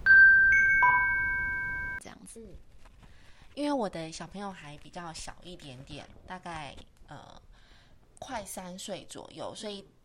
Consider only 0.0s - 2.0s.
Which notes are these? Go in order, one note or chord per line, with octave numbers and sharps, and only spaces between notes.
G6
C#7
B5